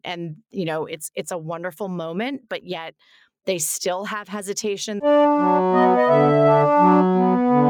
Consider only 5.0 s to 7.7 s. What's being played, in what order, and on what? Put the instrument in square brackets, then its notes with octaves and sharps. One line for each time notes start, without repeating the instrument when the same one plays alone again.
[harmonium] D4 D5
F#3
B3 D#5
D#5
D3 E5
D4
F#3
B3
D3